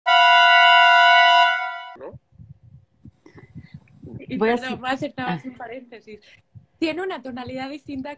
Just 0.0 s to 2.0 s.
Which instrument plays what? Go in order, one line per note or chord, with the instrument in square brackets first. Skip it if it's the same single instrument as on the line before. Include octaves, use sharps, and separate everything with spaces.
[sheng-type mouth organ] F5 F#5 B5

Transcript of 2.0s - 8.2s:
¿no? Y voy, a hacer nada más un paréntesis. Tiene una tonalidad distinta